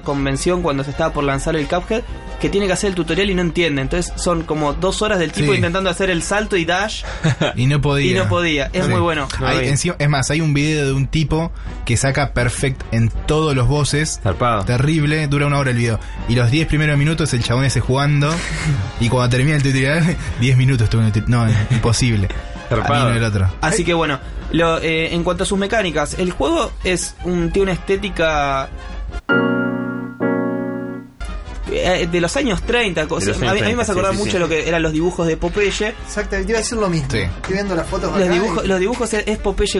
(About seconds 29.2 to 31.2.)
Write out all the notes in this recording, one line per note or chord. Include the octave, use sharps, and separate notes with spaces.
B2 F#3 A#3 C#4 F6
B2 F#3 A#3 C#4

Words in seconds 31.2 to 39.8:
eh, de los años 30. co- De los a, mí, años a mí me hace 30, acordar sí, sí, mucho sí. lo que eran los dibujos de Popeye. Exactamente, te iba a decir lo mismo. Sí. Estoy viendo las fotos Los acá dibujos, y- los dibujos es, es Popeye